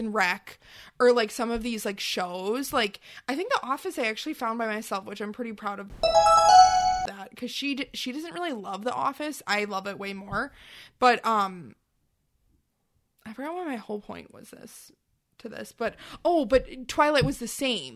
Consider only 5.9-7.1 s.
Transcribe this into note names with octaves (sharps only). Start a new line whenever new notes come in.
E5
G#5
E6
G#5
F#5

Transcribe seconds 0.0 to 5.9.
and Rec or like some of these like shows. Like I think The Office I actually found by myself, which I'm pretty proud of